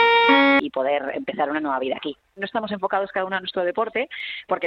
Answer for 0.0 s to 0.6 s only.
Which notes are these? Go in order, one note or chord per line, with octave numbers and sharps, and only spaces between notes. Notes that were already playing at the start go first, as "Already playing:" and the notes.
Already playing: A#4
C#4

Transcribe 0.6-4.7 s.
y poder empezar una nueva vida aquí no estamos enfocados cada uno a nuestro deporte, porque